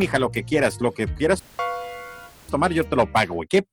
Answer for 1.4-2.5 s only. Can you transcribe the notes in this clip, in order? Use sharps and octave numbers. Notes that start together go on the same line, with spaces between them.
B4 F5 C#6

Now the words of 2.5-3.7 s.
tomar, yo te lo pago, güey. Qué